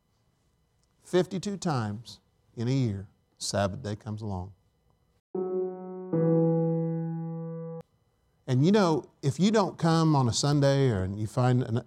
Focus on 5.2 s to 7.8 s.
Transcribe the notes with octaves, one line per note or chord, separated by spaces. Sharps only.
F#3
E3